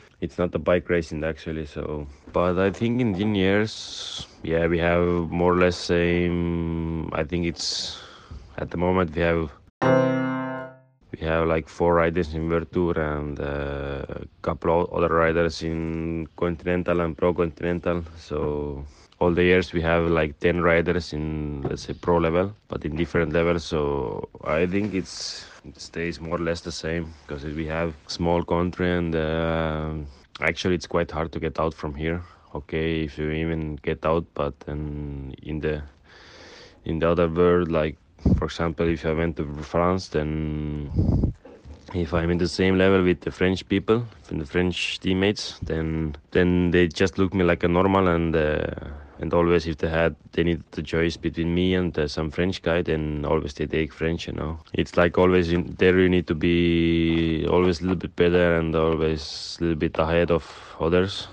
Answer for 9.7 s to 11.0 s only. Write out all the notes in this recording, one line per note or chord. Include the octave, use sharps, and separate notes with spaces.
C3 E3 C4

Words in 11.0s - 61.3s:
we have like four riders in World Tour and uh, a couple of other riders in Continental and Pro Continental. So all the years we have like 10 riders in let's say pro level but in different levels so i think it's it stays more or less the same because we have small country and uh, actually it's quite hard to get out from here okay if you even get out but then in the in the other world like for example if i went to france then if I'm in the same level with the French people, and the French teammates, then then they just look me like a normal and uh, and always if they had they needed the choice between me and uh, some French guy, then always they take French. You know, it's like always in, there you need to be always a little bit better and always a little bit ahead of others.